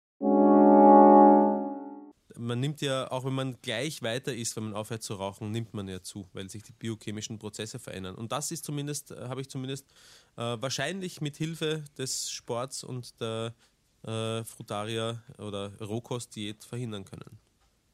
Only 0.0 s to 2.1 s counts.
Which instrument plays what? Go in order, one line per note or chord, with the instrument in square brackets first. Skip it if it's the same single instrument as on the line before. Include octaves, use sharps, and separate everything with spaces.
[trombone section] G#3 C#4 D4 F#4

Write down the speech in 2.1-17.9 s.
man nimmt ja, auch wenn man gleich weiter ist, wenn man aufhört zu rauchen, nimmt man ja zu, weil sich die biochemischen Prozesse verändern. Und das ist zumindest, äh, habe ich zumindest äh, wahrscheinlich mit Hilfe des Sports und der äh, Frutaria oder Rohkost-Diät verhindern können.